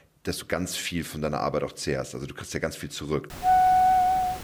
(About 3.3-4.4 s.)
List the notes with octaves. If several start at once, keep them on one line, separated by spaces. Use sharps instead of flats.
F#5